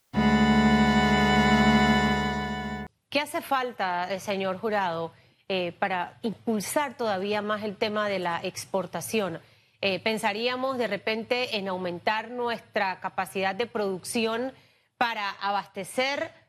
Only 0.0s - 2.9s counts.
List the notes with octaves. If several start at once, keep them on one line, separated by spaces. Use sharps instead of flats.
D2 G#3 A3 F#5 B5 A6